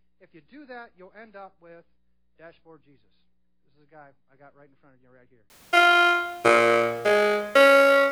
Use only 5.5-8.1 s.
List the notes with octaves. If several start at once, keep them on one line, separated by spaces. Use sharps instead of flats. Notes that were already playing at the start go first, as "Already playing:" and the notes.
F4
A#2
G#3
C#4